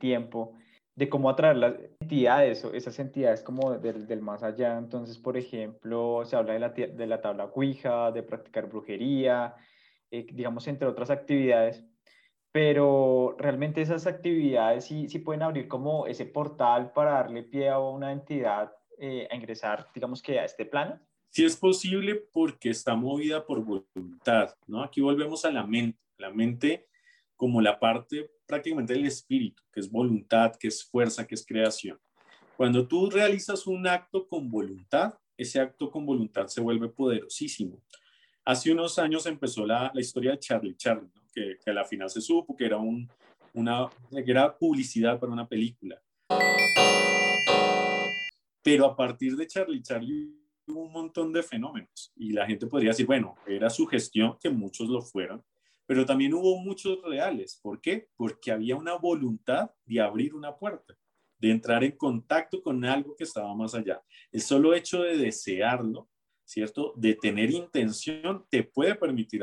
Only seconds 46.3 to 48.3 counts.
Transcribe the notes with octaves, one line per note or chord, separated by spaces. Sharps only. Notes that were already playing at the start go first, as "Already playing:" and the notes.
Already playing: G#2 D#3 F#3 B3 D4
B6
D7
G#2 D#3 F#3 B3 D4 F7
G#2 D#3 F#3 B3 D4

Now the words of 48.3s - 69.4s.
Pero a partir de Charlie Charlie un montón de fenómenos y la gente podría decir, bueno, era su gestión, que muchos lo fueron, pero también hubo muchos reales. ¿Por qué? Porque había una voluntad de abrir una puerta, de entrar en contacto con algo que estaba más allá. El solo hecho de desearlo ¿cierto? De tener intención te puede permitir